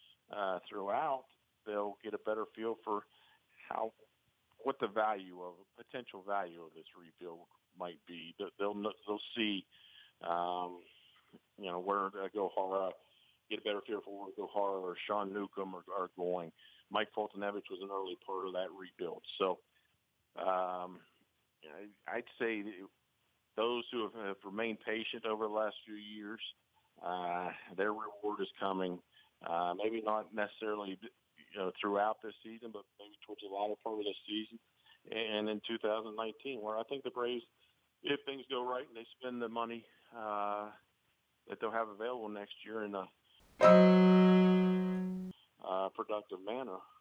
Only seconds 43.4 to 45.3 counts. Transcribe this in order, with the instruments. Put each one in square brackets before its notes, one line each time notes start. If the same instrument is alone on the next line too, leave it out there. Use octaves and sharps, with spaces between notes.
[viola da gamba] F#3 [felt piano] C5 D#5 E6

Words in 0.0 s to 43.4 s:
uh, throughout, they'll get a better feel for how what the value of potential value of this rebuild might be. They'll they'll see um, you know, where uh, Gohara, get a better feel for where Gohara or Sean Newcomb are, are going. Mike Foltynewicz was an early part of that rebuild. So um, I'd say those who have, have remained patient over the last few years, uh, their reward is coming. Uh, maybe not necessarily you know, throughout this season, but maybe towards the latter part of this season and in 2019, where I think the Braves– if things go right and they spend the money uh, that they'll have available next year in a